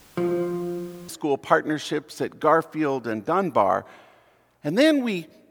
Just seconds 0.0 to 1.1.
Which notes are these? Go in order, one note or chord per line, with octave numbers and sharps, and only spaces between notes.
F3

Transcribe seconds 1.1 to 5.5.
school partnerships at Garfield and Dunbar. And then we